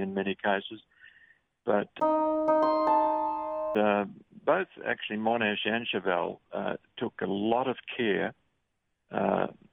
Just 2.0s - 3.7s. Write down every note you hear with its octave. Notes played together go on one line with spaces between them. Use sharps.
D#4
D#4
C6
A5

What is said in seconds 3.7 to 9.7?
uh, both actually Monash and Chauvel uh, took a lot of care uh,